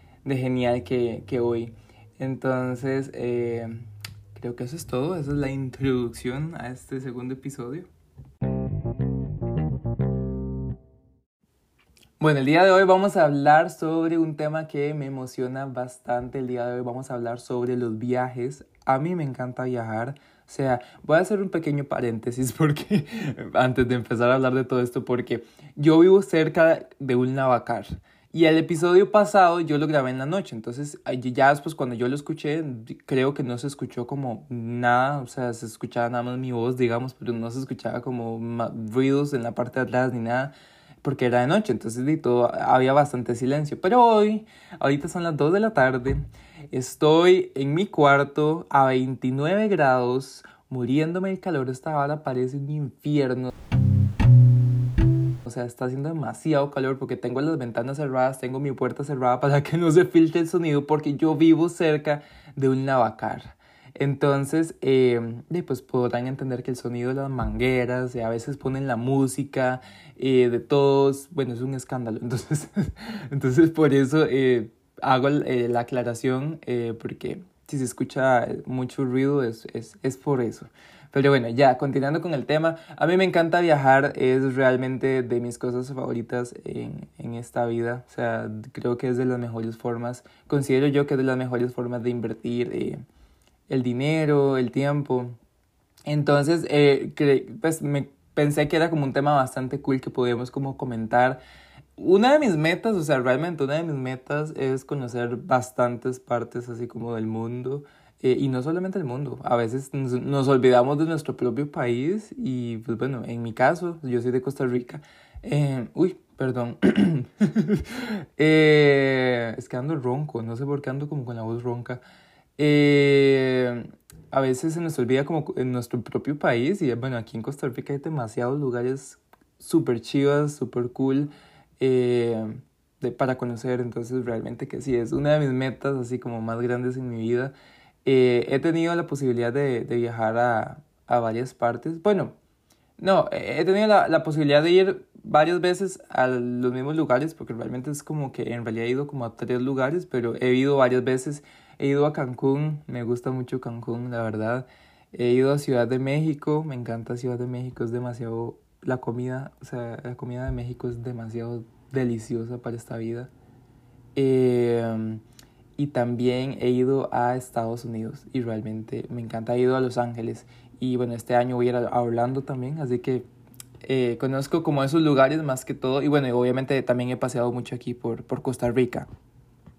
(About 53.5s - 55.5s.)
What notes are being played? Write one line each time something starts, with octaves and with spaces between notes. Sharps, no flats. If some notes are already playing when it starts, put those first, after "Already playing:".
G2 C3
B2 C#4
C3 E4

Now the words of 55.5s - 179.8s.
o sea, está haciendo demasiado calor porque tengo las ventanas cerradas, tengo mi puerta cerrada para que no se filtre el sonido porque yo vivo cerca de un lavacar. Entonces, eh, pues podrán entender que el sonido de las mangueras, y a veces ponen la música eh, de todos, bueno, es un escándalo. Entonces, entonces por eso eh, hago eh, la aclaración, eh, porque si se escucha mucho ruido es, es, es por eso. Pero bueno, ya, continuando con el tema, a mí me encanta viajar, es realmente de mis cosas favoritas en, en esta vida, o sea, creo que es de las mejores formas, considero yo que es de las mejores formas de invertir eh, el dinero, el tiempo. Entonces, eh, pues me pensé que era como un tema bastante cool que podíamos como comentar. Una de mis metas, o sea, realmente una de mis metas es conocer bastantes partes así como del mundo. Eh, y no solamente el mundo, a veces nos, nos, olvidamos de nuestro propio país y pues bueno, en mi caso, yo soy de Costa Rica. Eh, uy, perdón. eh, es que ando ronco, no sé por qué ando como con la voz ronca. Eh, a veces se nos olvida como en nuestro propio país y bueno, aquí en Costa Rica hay demasiados lugares súper chivas, súper cool. Eh, de, para conocer, entonces realmente que sí, es una de mis metas así como más grandes en mi vida eh, he tenido la posibilidad de, de viajar a, a, varias partes. Bueno, no, he tenido la, la, posibilidad de ir varias veces a los mismos lugares, porque realmente es como que en realidad he ido como a tres lugares, pero he ido varias veces. He ido a Cancún, me gusta mucho Cancún, la verdad. He ido a Ciudad de México, me encanta Ciudad de México, es demasiado... La comida, o sea, la comida de México es demasiado deliciosa para esta vida. Eh, y también he ido a Estados Unidos y realmente me encanta. He ido a Los Ángeles y bueno, este año voy a a Orlando también, así que eh, conozco como esos lugares más que todo y bueno, obviamente también he paseado mucho aquí por, por Costa Rica.